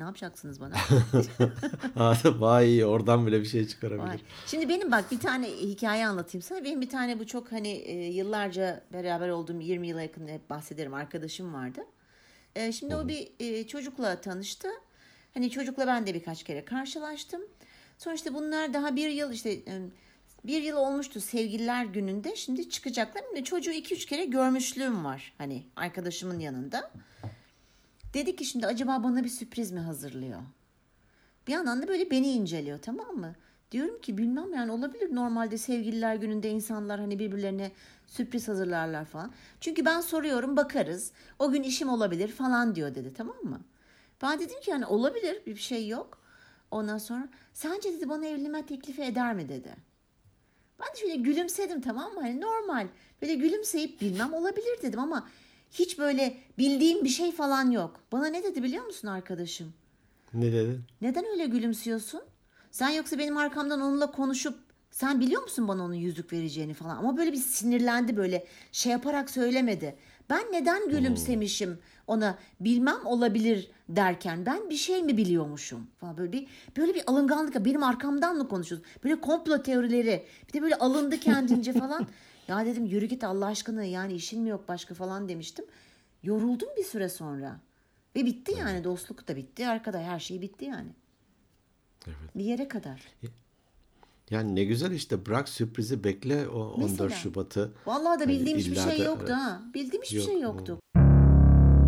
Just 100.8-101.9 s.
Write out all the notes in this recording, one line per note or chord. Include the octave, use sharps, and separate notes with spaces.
C#2 C#3 F3